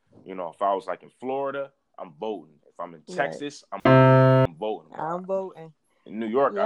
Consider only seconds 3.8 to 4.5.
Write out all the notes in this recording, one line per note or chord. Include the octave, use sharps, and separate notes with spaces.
C3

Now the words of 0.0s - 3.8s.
you know, if I was like in Florida, I'm voting. If I'm in Texas, right.